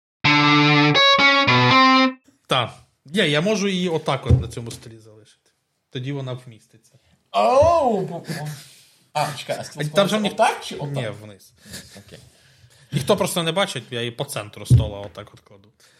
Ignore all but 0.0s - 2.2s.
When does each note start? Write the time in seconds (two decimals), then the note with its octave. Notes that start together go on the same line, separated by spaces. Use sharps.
0.25 D3
0.96 C#5
1.20 C#4
1.48 B2
1.71 C4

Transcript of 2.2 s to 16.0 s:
так. Ні, я можу її отак от на цьому столі залишити. Тоді вона вміститься. Оу! А, чекай, а Там же отак чи отак? Ні, вниз. Окей. Ніхто просто не бачить, я її по центру стола отак от кладу.